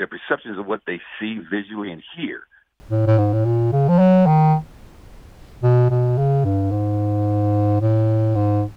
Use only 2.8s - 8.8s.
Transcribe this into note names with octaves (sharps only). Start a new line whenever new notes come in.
A2
A2
G#2
A2
A#2
C#3
F3
F#3
D#3
B2
B2
C#3
G2
G#2
A2
G#2